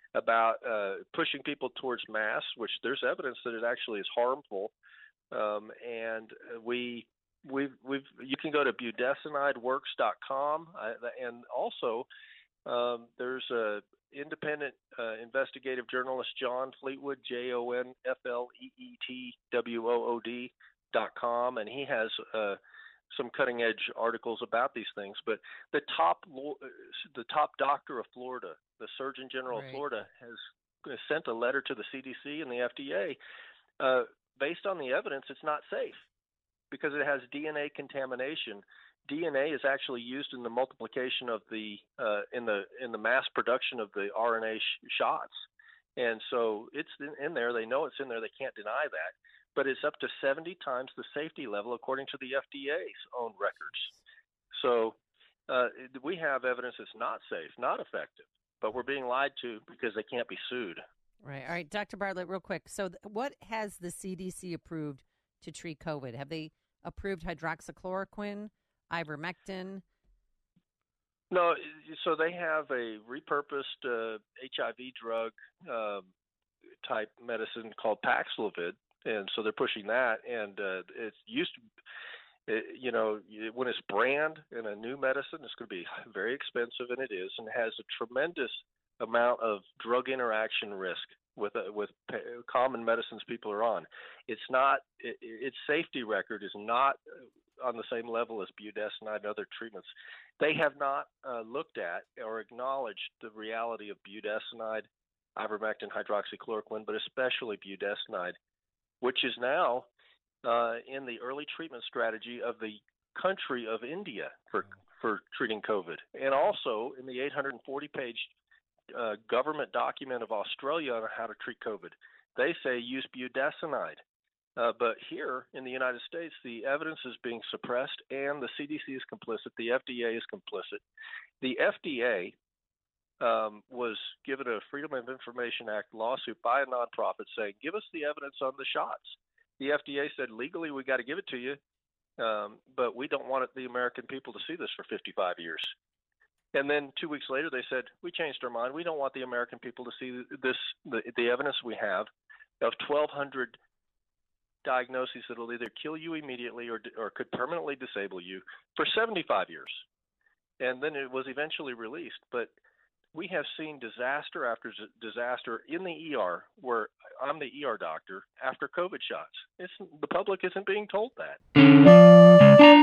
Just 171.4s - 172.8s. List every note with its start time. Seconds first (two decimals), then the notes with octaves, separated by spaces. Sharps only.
171.56 D3 C#4
171.86 F3 D5
172.40 C#3 G#3
172.59 D4 A5 A#5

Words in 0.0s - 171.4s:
about uh, pushing people towards masks, which there's evidence that it actually is harmful. Um, and we we've we've you can go to budesonideworks.com uh, and also um, there's a independent uh, investigative journalist Jon Fleetwood J O N F L E E T W O O D dot com and he has uh, some cutting edge articles about these things but the top the top doctor of Florida the surgeon general right. of Florida has sent a letter to the CDC and the FDA uh, based on the evidence it's not safe because it has DNA contamination. DNA is actually used in the multiplication of the uh, in the in the mass production of the RNA sh- shots, and so it's in, in there. They know it's in there. They can't deny that. But it's up to 70 times the safety level according to the FDA's own records. So uh, we have evidence it's not safe, not effective, but we're being lied to because they can't be sued. Right. All right, Dr. Bartlett, real quick. So, th- what has the CDC approved to treat COVID? Have they approved hydroxychloroquine, ivermectin? No, so they have a repurposed uh, HIV drug um, type medicine called Paxlovid, and so they're pushing that. And uh, it's used to, it, you know, when it's brand in a new medicine, it's going to be very expensive, and it is, and has a tremendous amount of drug interaction risk with uh, with common medicines people are on. It's not it, its safety record is not uh, on the same level as budesonide and other treatments. They have not uh, looked at or acknowledged the reality of budesonide, ivermectin, hydroxychloroquine, but especially budesonide, which is now uh, in the early treatment strategy of the country of India for for treating COVID, and also in the 840 page uh, government document of Australia on how to treat COVID. They say use budesonide. Uh, but here in the United States, the evidence is being suppressed and the CDC is complicit. The FDA is complicit. The FDA um, was given a Freedom of Information Act lawsuit by a nonprofit saying, give us the evidence on the shots. The FDA said, legally, we got to give it to you, um, but we don't want it, the American people to see this for 55 years. And then two weeks later, they said, "We changed our mind. We don't want the American people to see this the, the evidence we have of 1,200 diagnoses that will either kill you immediately or or could permanently disable you for 75 years." And then it was eventually released, but we have seen disaster after disaster in the ER where I'm the ER doctor after COVID shots. It's the public isn't being told that.